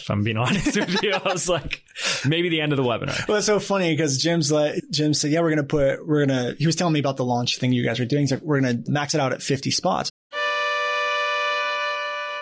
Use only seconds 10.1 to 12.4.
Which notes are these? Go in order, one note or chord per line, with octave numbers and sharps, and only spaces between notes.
B4 D5